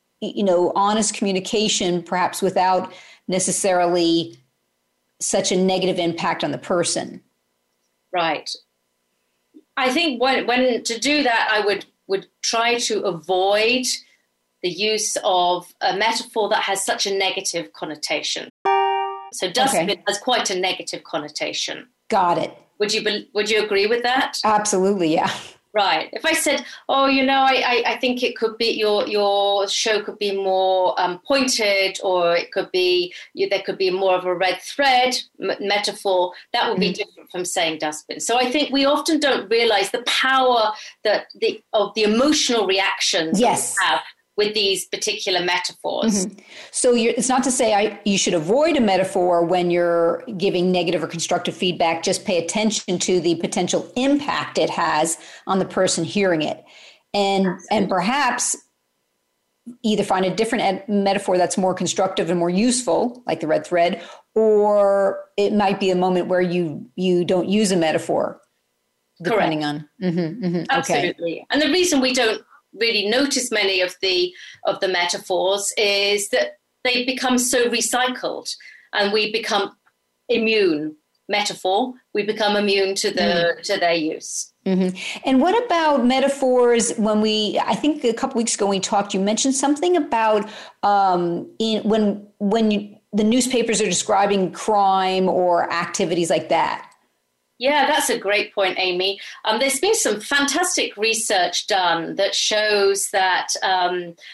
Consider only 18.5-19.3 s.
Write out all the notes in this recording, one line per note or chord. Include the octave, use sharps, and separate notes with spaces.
G4 G5 A#5